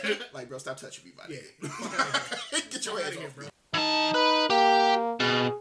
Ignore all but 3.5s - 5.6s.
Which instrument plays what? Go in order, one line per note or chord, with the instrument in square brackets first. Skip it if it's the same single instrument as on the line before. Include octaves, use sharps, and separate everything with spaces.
[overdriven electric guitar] E3 A5 [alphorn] D#4
[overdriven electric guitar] B4
[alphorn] A#3 [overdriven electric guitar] G4
[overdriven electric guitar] B2 [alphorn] G#4